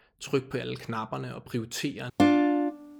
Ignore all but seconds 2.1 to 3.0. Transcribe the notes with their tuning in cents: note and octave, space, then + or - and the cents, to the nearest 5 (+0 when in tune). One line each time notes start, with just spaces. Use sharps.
D4 +0 F4 +15